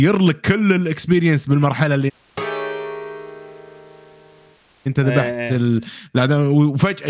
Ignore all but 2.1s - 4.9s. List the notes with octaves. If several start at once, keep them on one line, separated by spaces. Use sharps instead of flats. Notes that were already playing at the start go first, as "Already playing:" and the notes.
D#3 A3 G4 G#4 C#5